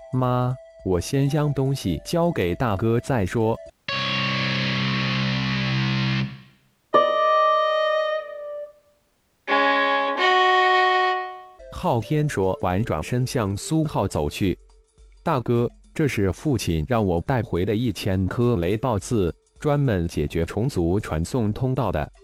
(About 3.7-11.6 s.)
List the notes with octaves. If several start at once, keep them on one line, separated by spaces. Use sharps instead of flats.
C2 C#5
D5 D#5
G#3 C#4
F#4 D#5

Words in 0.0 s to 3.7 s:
妈，我先将东西交给大哥再说。